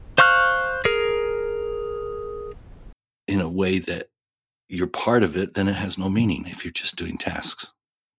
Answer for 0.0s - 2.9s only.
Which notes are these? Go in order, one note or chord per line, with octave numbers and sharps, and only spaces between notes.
C5 F5 C#6 F6 F#6
G#4 A#4